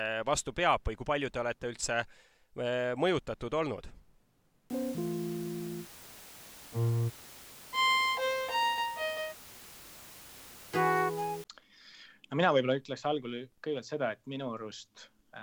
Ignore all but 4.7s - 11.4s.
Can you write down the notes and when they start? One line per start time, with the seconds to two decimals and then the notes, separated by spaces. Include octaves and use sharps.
4.71 B3 C#4 C5
4.95 E3 A3 F4
6.73 A#2
7.75 C6
8.19 C5
8.51 A#5
8.97 D#5
10.73 E3 F#4 G#4 B4
11.17 G#5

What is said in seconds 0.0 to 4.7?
vastu peab või kui palju te olete üldse mõjutatud olnud?